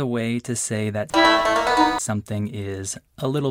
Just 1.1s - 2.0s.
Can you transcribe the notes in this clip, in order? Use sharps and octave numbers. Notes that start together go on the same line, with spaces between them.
G3 E4
A3
A3
A#3
B3
B3 D#4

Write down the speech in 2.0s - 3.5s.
something is a little